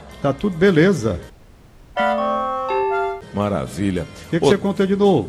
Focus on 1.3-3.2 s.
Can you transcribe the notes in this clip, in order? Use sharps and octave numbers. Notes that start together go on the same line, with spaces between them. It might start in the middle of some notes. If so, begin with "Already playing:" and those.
A3 D5 F5 F#5 B5
C4 C#6
G4 A5
F5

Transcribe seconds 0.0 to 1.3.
Tá tudo beleza.